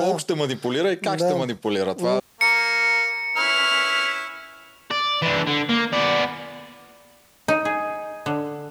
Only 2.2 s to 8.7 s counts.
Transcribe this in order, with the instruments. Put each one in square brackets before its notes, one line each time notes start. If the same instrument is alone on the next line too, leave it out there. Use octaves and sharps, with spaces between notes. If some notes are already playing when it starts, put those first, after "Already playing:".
[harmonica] A#3 [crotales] C#7
[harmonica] C#4 E4 B4 [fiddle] F6
[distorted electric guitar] D5
E3 D4
D3
A#3
B3 D5
[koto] D#4
G#4
D3